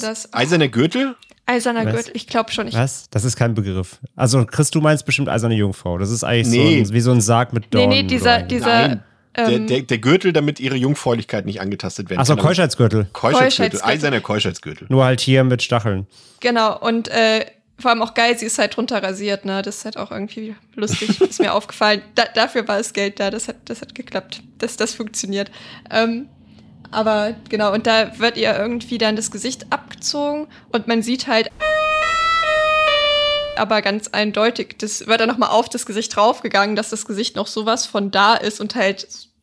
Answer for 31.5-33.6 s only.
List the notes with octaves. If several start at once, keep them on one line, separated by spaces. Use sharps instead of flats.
D#5
E5
D#5
D5